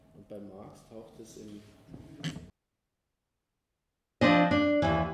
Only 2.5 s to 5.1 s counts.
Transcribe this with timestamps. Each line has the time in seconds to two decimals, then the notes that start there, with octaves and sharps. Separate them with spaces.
4.21 F3 C4 D4 D#5
4.51 D4
4.82 D#2 E3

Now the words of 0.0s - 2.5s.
Und bei Marx taucht es im.